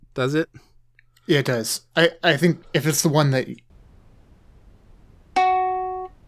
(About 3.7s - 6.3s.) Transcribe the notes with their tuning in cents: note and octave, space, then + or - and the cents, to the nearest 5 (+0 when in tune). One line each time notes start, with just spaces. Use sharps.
F#4 +5